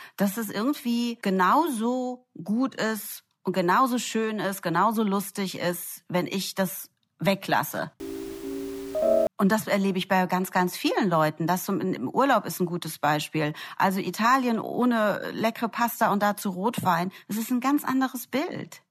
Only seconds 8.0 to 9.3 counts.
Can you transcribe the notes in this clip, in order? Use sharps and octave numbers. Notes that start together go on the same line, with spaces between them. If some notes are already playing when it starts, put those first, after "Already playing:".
Already playing: C#4 E4 G4
C#4 G4
D#5
A#3 E4 G#4 C#5 E5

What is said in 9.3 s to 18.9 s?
Und das erlebe ich bei ganz, ganz vielen Leuten. Das zum, im Urlaub ist ein gutes Beispiel. Also Italien ohne leckere Pasta und dazu Rotwein, das ist ein ganz anderes Bild.